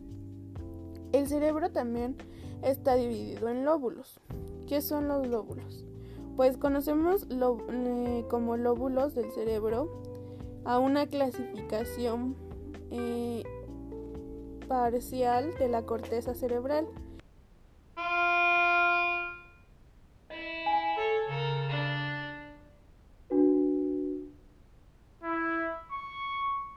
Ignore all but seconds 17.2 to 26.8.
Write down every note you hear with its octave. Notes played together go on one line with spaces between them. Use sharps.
F4
E4 D#5
G#5
A4 C#5
C#3 A4 A#4
D4
D4 F#4 B4
E4
C#6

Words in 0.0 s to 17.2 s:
El cerebro también está dividido en lóbulos. ¿Qué son los lóbulos? Pues conocemos eh, como lóbulos del cerebro a una clasificación eh, parcial de la corteza cerebral